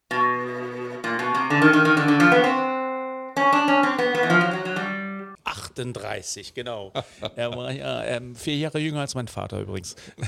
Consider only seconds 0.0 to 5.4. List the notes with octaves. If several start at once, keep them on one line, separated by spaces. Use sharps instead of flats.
B2
A#2
B2
C3
D3
D#3
D#3
D#3
D3
D3
F3
B3
C4
C#4
D4
C#4
C4
B3
B3
E3
F3
F#3
F#3
F#3
G3